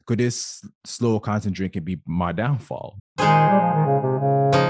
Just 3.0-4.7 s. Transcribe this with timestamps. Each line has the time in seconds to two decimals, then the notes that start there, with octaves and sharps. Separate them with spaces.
3.18 A#2 D#3 G#3 D#4 G#4 C5
3.49 G3
3.61 F3
3.73 D#3
3.86 C#3
4.02 C3
4.19 C#3
4.53 F3 A#3 D#4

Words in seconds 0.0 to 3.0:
Could this slow constant drinking be my downfall?